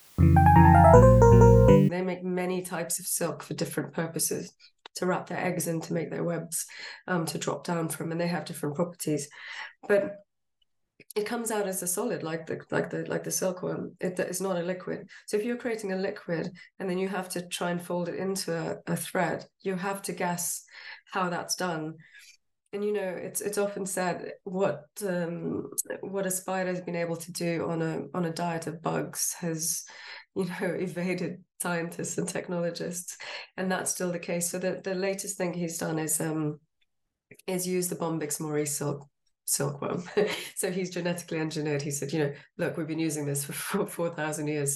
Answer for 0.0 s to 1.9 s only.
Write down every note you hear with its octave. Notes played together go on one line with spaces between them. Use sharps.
F2 C#3 E3
G5
G#5
F2 C#3 E3 A#5
A5
F5
E5
A#1 A#2 F#3 B4
C5
A#4
A#1 A#2 F#3
A#4
D3 G3 B4